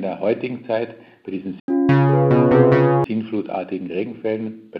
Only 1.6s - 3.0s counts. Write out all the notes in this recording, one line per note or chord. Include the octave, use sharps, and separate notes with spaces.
C#4 F4
C#3 F4
G#4 B4
B2 F4
C3 G#4 B4
C#3 F4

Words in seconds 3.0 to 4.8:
sinnflutartigen Regenfällen, bei